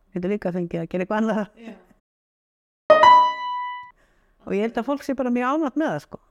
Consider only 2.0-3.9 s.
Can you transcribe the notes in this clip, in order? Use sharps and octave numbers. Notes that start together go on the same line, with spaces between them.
D#5
B5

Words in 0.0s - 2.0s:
Getur líka fengið að gera eitthvað annað